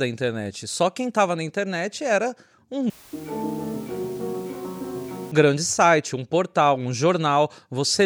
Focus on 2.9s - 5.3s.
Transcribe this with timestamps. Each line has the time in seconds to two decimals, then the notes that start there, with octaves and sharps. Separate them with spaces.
3.13 D#3
3.28 A3 D4 A4
3.43 D#3
3.58 A3 D4 A4
3.74 C3
3.89 F#3 A#3 F#4
4.03 C3
4.19 F#3 A#3 F#4
4.34 F#3
4.49 C4 F#4
4.65 F#3
4.80 C4 F#4
4.95 C3
5.11 F#3 A#3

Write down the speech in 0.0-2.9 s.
da internet. Só quem estava na internet era um